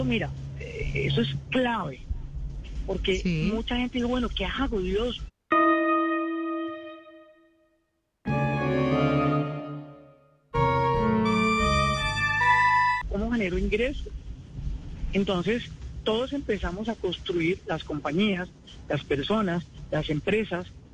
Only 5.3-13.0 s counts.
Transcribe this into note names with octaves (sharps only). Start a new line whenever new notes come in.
E4 D#5
D2 C#3 A3 D5 G#5
C4 F#4 C#5 D5
D3 D#5 F5
E2 C3 A#4 C#5
A1 F#3 A3
D6
C#2 G#3 D#5
G#1 A5
B5